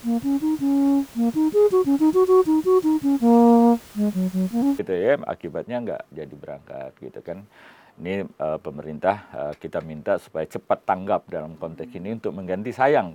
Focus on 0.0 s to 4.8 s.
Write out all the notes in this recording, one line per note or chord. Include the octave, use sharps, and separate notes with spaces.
A#3
C#4
D#4
C#4
A#3
D#4
G#4
F#4
C#4
D#4
F#4
F#4
D#4
F#4
D#4
C#4
A#3
G#3
F#3
F#3
A#3
C#4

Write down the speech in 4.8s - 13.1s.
gitu ya, akibatnya nggak jadi berangkat gitu kan. ini uh, pemerintah uh, kita minta supaya cepat tanggap dalam konteks ini untuk mengganti sayang